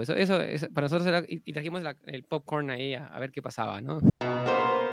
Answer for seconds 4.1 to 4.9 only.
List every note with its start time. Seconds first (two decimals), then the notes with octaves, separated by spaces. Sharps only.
4.21 B2
4.46 A#3 B3 C5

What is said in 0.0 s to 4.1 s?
Eso, eso, para nosotros era, y, trajimos el popcorn ahí a, ver qué pasaba, ¿no?